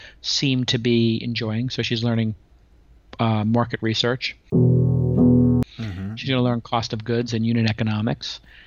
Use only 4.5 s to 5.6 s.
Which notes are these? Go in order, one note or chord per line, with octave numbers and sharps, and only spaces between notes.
E1 E2 B2
E1 E2 B2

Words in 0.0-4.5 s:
seem to be enjoying. So she's learning uh, market research.